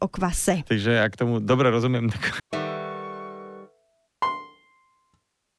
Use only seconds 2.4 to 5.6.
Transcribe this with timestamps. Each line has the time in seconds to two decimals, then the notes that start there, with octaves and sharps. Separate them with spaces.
2.53 D#3 G3 A4 B4 E5 F#5 C#6
4.22 C6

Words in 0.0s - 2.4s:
o kvase. Takže ak tomu dobre rozumiem, tak